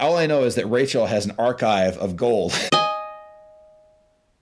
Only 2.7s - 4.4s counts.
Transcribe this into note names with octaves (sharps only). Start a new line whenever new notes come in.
D#5 G#5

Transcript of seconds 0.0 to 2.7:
All I know is that Rachel has an archive of gold.